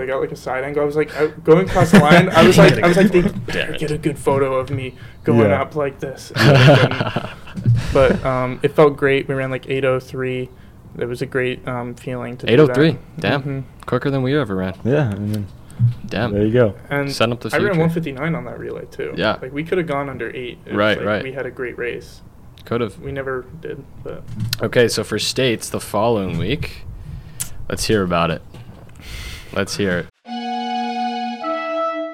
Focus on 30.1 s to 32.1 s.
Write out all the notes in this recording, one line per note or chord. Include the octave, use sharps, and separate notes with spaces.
A#3 F#5 G#5
D#4 E5